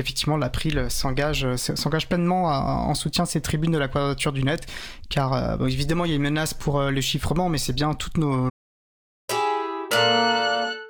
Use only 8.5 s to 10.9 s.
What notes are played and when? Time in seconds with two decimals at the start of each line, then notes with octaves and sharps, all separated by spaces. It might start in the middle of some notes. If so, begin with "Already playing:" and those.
9.29 E4 G4 G#4
9.91 A#2 A#3 A4 F#6